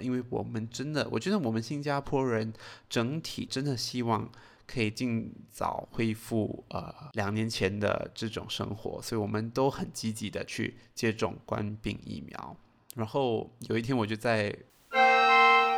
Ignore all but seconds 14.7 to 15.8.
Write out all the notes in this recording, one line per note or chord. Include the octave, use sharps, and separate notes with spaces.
A#3 C5 G5 E6
C6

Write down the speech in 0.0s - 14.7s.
因为我们真的，我觉得我们新加坡人整体真的希望可以尽早恢复呃两年前的这种生活，所以我们都很积极的去接种冠病疫苗。然后有一天，我就在